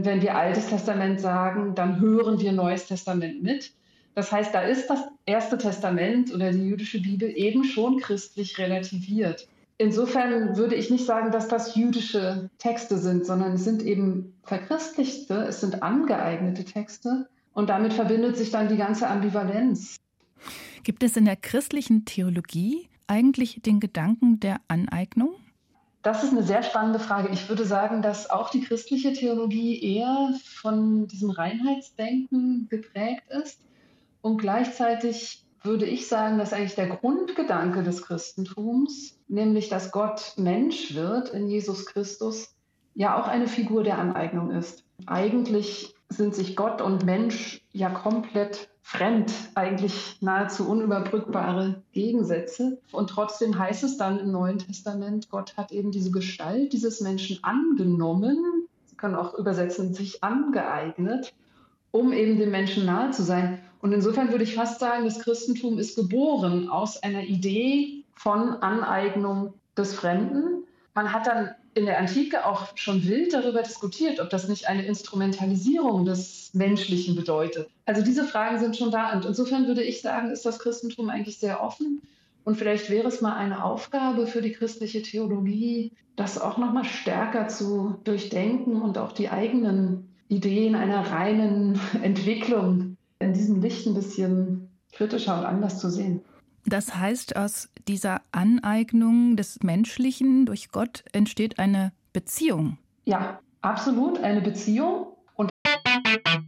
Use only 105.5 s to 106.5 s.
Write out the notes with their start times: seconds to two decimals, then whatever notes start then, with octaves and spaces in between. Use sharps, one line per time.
105.66 D4
105.86 B3
106.06 A3
106.26 E3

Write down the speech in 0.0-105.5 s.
wenn wir Altes Testament sagen, dann hören wir Neues Testament mit. Das heißt, da ist das Erste Testament oder die jüdische Bibel eben schon christlich relativiert. Insofern würde ich nicht sagen, dass das jüdische Texte sind, sondern es sind eben verchristlichte, es sind angeeignete Texte. Und damit verbindet sich dann die ganze Ambivalenz. Gibt es in der christlichen Theologie eigentlich den Gedanken der Aneignung? Das ist eine sehr spannende Frage. Ich würde sagen, dass auch die christliche Theologie eher von diesem Reinheitsdenken geprägt ist. Und gleichzeitig würde ich sagen, dass eigentlich der Grundgedanke des Christentums, nämlich dass Gott Mensch wird in Jesus Christus, ja auch eine Figur der Aneignung ist. Eigentlich sind sich Gott und Mensch ja komplett fremd, eigentlich nahezu unüberbrückbare Gegensätze. Und trotzdem heißt es dann im Neuen Testament, Gott hat eben diese Gestalt dieses Menschen angenommen, Sie können auch übersetzen, sich angeeignet, um eben dem Menschen nahe zu sein. Und insofern würde ich fast sagen, das Christentum ist geboren aus einer Idee von Aneignung des Fremden. Man hat dann in der Antike auch schon wild darüber diskutiert, ob das nicht eine Instrumentalisierung des Menschlichen bedeutet. Also diese Fragen sind schon da. Und insofern würde ich sagen, ist das Christentum eigentlich sehr offen. Und vielleicht wäre es mal eine Aufgabe für die christliche Theologie, das auch noch mal stärker zu durchdenken und auch die eigenen Ideen einer reinen Entwicklung in diesem Licht ein bisschen kritischer und anders zu sehen. Das heißt, aus dieser Aneignung des Menschlichen durch Gott entsteht eine Beziehung. Ja, absolut, eine Beziehung. Und